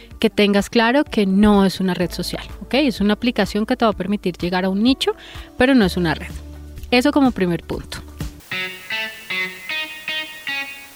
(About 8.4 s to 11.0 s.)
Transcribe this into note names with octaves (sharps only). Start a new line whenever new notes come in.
F#3
A3
F#3
D#4
D#4
C#4